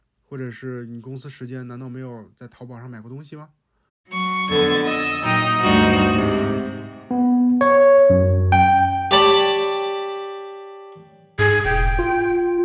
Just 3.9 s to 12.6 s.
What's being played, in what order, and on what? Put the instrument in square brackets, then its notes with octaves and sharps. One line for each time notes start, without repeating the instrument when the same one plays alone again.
[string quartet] F#3 C#6
F2 D3 B3 A4 G#6 A6
D#5 E6
A#2 F#3 D#4 D#5 G5
D2 G2 G3 D#4 F#4 C5
G#2 C3
[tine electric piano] B3
C#5
F#2
G5
[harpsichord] G4 C#5 D5 G5 A5 B5
[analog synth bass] G#2 [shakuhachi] G#4
[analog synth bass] E1 [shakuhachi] G5
[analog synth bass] F4